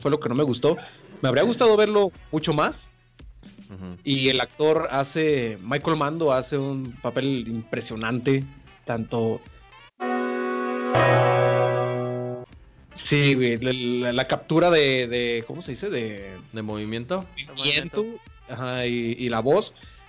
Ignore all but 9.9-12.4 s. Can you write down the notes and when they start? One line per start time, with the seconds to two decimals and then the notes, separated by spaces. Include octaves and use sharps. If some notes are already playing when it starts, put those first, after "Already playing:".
10.01 G#3 B3 C#4 F#4
10.95 B2 E3 C4 E4 G4 C#5 D#5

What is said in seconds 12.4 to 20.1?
Sí, güey, la, la- la captura de, de, ¿cómo se dice? De ¿De movimiento? viento ajá, y, y la voz.